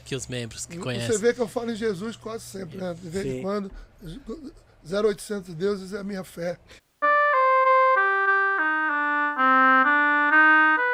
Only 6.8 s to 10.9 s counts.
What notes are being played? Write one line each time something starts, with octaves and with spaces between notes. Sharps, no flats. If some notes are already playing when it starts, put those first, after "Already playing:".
D5
C5
C5
G4
G4
D#4
D4
C4
D4
D#4
B4